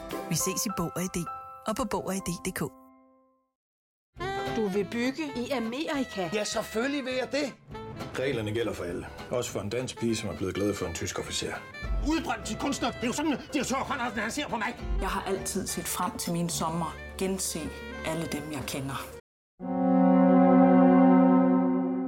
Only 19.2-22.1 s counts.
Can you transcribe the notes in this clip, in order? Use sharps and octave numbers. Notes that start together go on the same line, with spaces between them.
F#3 C4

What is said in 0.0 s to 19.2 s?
Vi ses i Bog og ID og på Bog og ID.dk. Du vil bygge i Amerika? Ja, selvfølgelig vil jeg det. Reglerne gælder for alle. Også for en dansk pige, som er blevet glad for en tysk officer. Udbrændt til kunstner. Det er jo sådan, at de har tørt, han ser på mig. Jeg har altid set frem til min sommer. Gense alle dem, jeg kender.